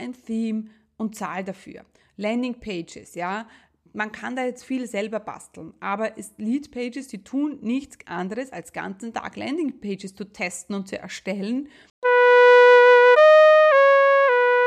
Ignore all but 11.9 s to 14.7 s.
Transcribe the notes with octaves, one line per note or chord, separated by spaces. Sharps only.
B4
D#5
C#5
B4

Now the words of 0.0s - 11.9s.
ein Theme und zahl dafür. Landing Pages, ja, man kann da jetzt viel selber basteln, aber Lead Pages, die tun nichts anderes als ganzen Tag Landing Pages zu testen und zu erstellen